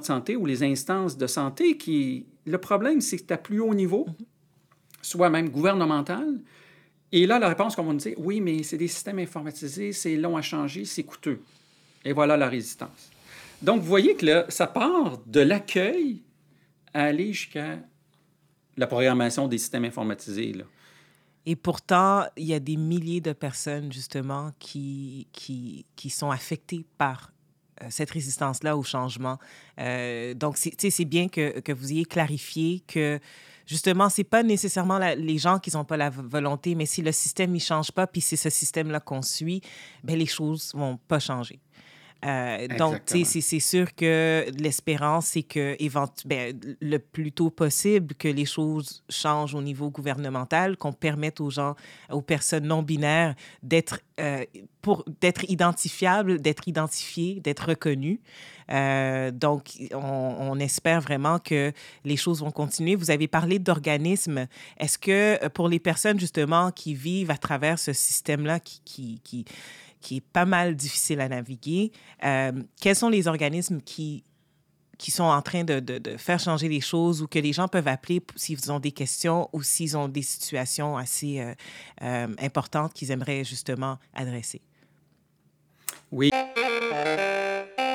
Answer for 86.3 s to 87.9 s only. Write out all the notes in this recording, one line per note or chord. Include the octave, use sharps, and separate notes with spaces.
C4
A#3
C4
A#3
A#3
D3
D#3
G3
C4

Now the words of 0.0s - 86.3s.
santé ou les instances de santé qui. Le problème, c'est que à plus haut niveau, mm-hmm. soit même gouvernemental. Et là, la réponse qu'on va nous dire oui, mais c'est des systèmes informatisés, c'est long à changer, c'est coûteux. Et voilà la résistance. Donc, vous voyez que là, ça part de l'accueil aller jusqu'à la programmation des systèmes informatisés. Et pourtant, il y a des milliers de personnes, justement, qui, qui, qui sont affectées par euh, cette résistance-là au changement. Euh, donc, c'est bien que, que, vous ayez clarifié que, justement, c'est pas nécessairement les gens qui n'ont pas la volonté, mais si le système ne change pas, puis c'est ce système-là qu'on suit, ben, les choses vont pas changer. Euh, donc, c'est sûr que l'espérance, c'est que ben, le plus tôt possible que les choses changent au niveau gouvernemental, qu'on permette aux gens, aux personnes non binaires d'être euh, pour d'être identifiables, d'être identifiés, d'être reconnus. Euh, donc, on, on, espère vraiment que les choses vont continuer. Vous avez parlé d'organismes. Est-ce que pour les personnes justement qui vivent à travers ce système-là, qui, qui, qui qui est pas mal difficile à naviguer. Euh, quels sont les organismes qui, qui sont en train de, de, faire changer les choses ou que les gens peuvent appeler s'ils ont des questions ou s'ils ont des situations assez euh, euh, importantes qu'ils aimeraient justement adresser? Oui,